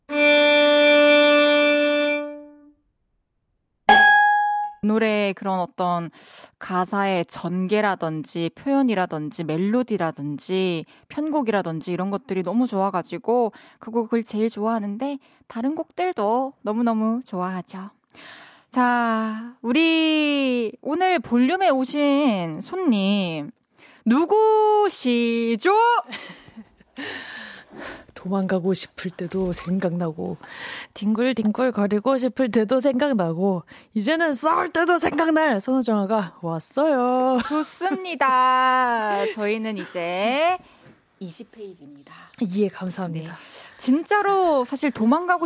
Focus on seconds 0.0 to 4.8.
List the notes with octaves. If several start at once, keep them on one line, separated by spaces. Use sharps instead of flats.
D4 D6
G#5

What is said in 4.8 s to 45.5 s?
노래의 그런 어떤 가사의 전개라든지 표현이라든지 멜로디라든지 편곡이라든지 이런 것들이 너무 좋아가지고 그 곡을 제일 좋아하는데 다른 곡들도 너무너무 좋아하죠. 자, 우리 오늘 볼륨에 오신 손님 누구시죠? 도망가고 싶을 때도 생각나고, 뒹굴뒹굴 거리고 싶을 때도 생각나고, 이제는 싸울 때도 생각날 선우정아가 왔어요. 좋습니다. 저희는 이제 20페이지입니다. 예, 감사합니다. 네. 진짜로 사실 도망가고